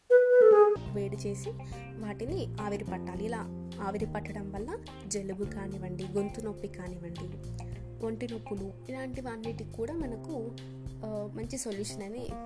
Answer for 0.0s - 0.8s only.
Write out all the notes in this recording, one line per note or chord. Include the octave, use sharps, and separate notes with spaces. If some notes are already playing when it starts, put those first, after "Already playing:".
B4
B4
A4
G#4